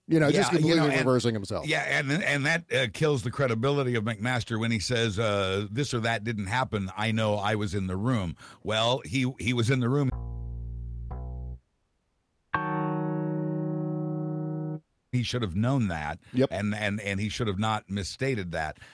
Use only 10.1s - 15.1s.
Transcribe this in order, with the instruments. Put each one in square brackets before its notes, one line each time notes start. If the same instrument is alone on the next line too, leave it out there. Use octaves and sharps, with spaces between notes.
[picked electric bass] A#1
B1
[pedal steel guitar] D#3 F#3 A5 C#6 G6